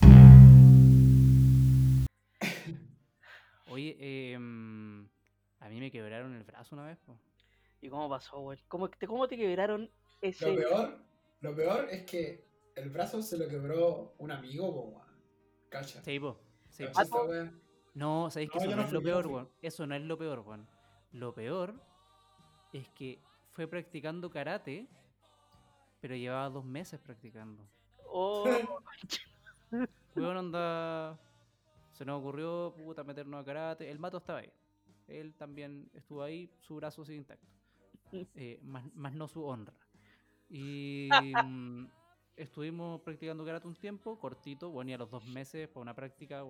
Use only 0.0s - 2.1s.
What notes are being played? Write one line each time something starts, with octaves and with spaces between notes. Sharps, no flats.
C2 C3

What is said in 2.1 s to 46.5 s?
Oye, eh, a mí me quebraron el brazo una vez. po. ¿Y cómo pasó, weón? ¿Cómo te, cómo te quebraron ese. Lo peor, lo peor es que el brazo se lo quebró un amigo, weón. Cacha. Sí, po. Sí, po. No, sabéis que No, eso no, no es lo peor, weón. Eso no es lo peor, weón. Lo peor es que fue practicando karate, pero llevaba dos meses practicando. Oh, Weón, onda. Se nos ocurrió, puta, meternos a karate. El mato estaba ahí. Él también estuvo ahí, su brazo sigue intacto. Eh, más, más no su honra. Y mm, estuvimos practicando karate un tiempo, cortito, bueno, y a los dos meses, para una práctica,